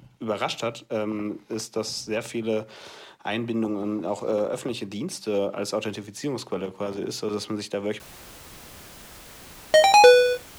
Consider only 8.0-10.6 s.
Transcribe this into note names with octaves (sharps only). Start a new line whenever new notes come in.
D#5
G5
G#5
B4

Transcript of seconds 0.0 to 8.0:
überrascht hat, ähm, ist, dass sehr viele Einbindungen auch äh, öffentliche Dienste als Authentifizierungsquelle quasi ist, also dass man sich da wirklich